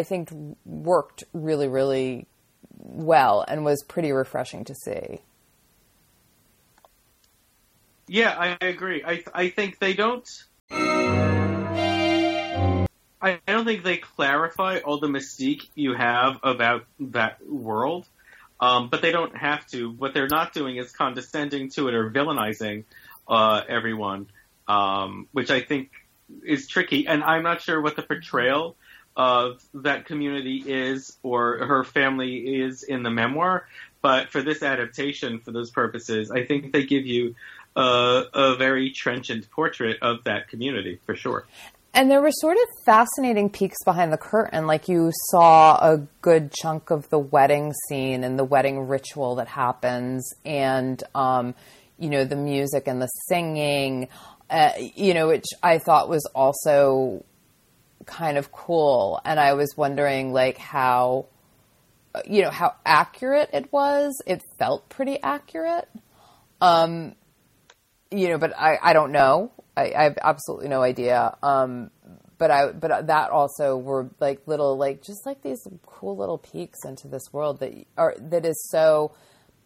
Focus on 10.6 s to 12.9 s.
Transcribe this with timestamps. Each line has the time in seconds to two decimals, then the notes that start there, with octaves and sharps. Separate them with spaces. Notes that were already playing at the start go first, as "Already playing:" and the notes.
10.73 B2 F#3 D#4 E6 C7
11.07 G2 D#3
11.40 E4
11.74 D#5 F5 G5
12.52 F#2 F#3 C4